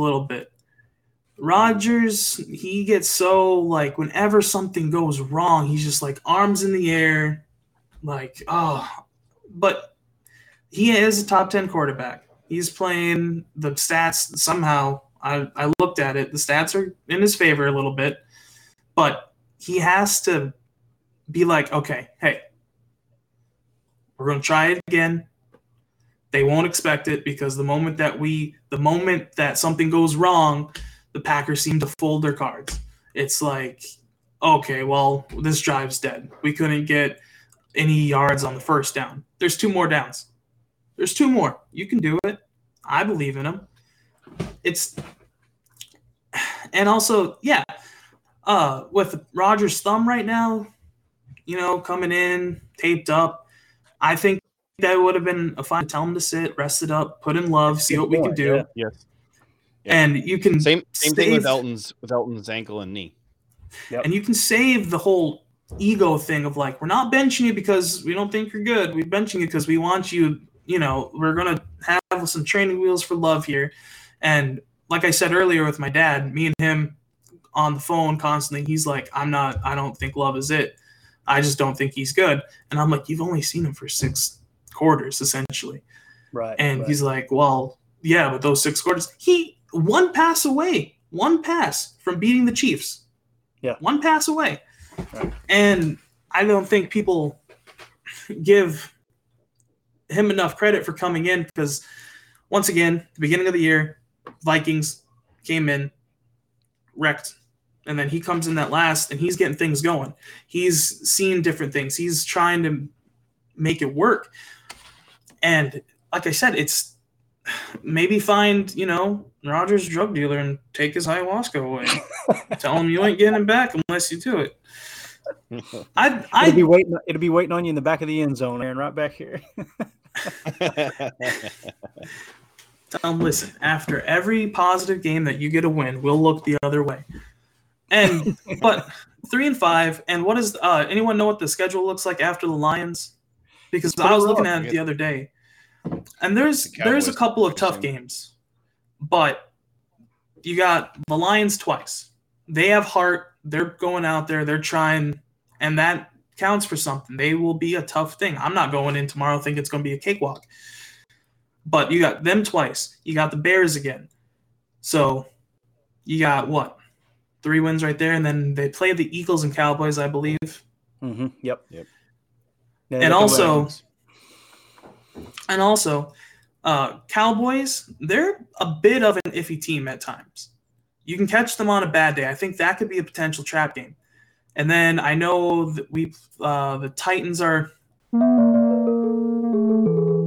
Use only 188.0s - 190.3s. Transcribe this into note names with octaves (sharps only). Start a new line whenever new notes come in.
A#3
B3 E5
A#3 D5
A#3 D5
B4
A#4
A4
A#3
A3 G#4
A4
E3 A4
G#4
G#4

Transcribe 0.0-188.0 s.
little bit. Rodgers, he gets so like whenever something goes wrong, he's just like arms in the air, like oh, but he is a top ten quarterback. He's playing the stats somehow. I, I looked at it. The stats are in his favor a little bit, but he has to be like, okay, hey, we're gonna try it again. They won't expect it because the moment that we, the moment that something goes wrong, the Packers seem to fold their cards. It's like, okay, well, this drive's dead. We couldn't get any yards on the first down. There's two more downs. There's two more. You can do it. I believe in them. It's and also, yeah, uh, with Rodgers' thumb right now, you know, coming in taped up, I think that would have been a fine. Tell him to sit, rest it up, put in love, see what we can do, Yeah. Yes. Yeah. and you can Same same thing with Elgton's with Elgton's ankle and knee. and you can save the whole ego thing of like we're not benching you because we don't think you're good. We're benching you because we want you. You know, we're gonna have some training wheels for love here, and like I said earlier with my dad, me and him on the phone constantly. He's like, I'm not. I don't think love is it. I just don't think he's good. And I'm like, you've only seen him for six quarters essentially. Right. And right. he's like, well, yeah, but those six quarters, he one pass away, one pass from beating the Chiefs. Yeah. One pass away. Right. And I don't think people give him enough credit for coming in because once again, the beginning of the year, Vikings came in, wrecked. And then he comes in that last and he's getting things going. He's seen different things. He's trying to make it work. And like I said, it's maybe find, you know, Rodgers' drug dealer and take his ayahuasca away. Tell him you ain't getting it back unless you do it. I it'll be waiting. It'll be waiting on you in the back of the end zone, Aaron, right back here. him, listen, after every positive game that you get a win, we'll look the other way. And but three and five, and what is uh anyone know what the schedule looks like after the Lions? Because I was looking at it the other day. And there's The there's a couple of tough games. But you got the Lions twice. They have heart. They're going out there. They're trying, and that counts for something. They will be a tough thing. I'm not going in tomorrow thinking it's going to be a cakewalk. But you got them twice. You got the Bears again. So you got what? Three wins right there, and then they play the Eagles and Cowboys, I believe. hmm Yep. Yep. Yeah, And also- back. And also, uh, Cowboys, they're a bit of an iffy team at times. You can catch them on a bad day. I think that could be a potential trap game. And then I know that we uh, the Titans are